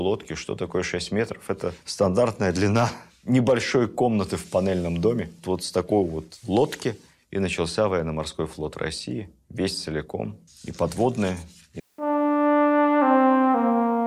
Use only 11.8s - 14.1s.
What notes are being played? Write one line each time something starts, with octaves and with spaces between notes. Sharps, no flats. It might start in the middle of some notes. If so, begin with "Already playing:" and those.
D4
C4
A#3